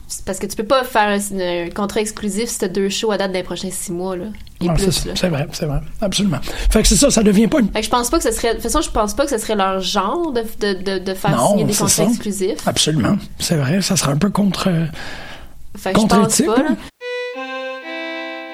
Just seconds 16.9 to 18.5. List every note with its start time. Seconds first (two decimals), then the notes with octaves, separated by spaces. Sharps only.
17.01 B4
17.34 C4 C5
17.83 C4 E4